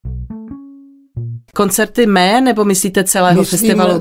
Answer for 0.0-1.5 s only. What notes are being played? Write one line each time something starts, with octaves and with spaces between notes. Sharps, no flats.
B1
A3
C#4
A#2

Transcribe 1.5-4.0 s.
Koncerty mé, nebo myslíte celého Myslím festivalu?